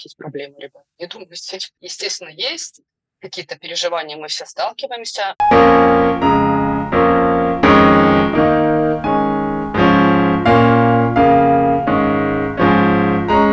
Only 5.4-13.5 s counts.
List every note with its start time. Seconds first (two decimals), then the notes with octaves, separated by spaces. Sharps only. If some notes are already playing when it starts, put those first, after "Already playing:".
Already playing: G#5
5.51 F2 F3 A#3 C#4
6.21 F2 C#3 G#3 A#5
6.92 F2 F3 A#3 C#4
7.63 F2 D#3 G#3 C#4
8.33 D#3 A#3 D#4
9.04 D#3 G#3 C#4 G#5
9.74 G#2 F3 C#4
10.46 A#2 A#3 C#4 F5
11.16 F2 C#3 A#3 F5
11.87 G#2 D#3 G#3 C#4
12.57 G#2 F3 C#4
13.28 G#3 C#4 A#5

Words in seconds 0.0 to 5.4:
есть проблемы, ребят. Не думайте, естественно, есть какие-то переживания, мы все сталкиваемся.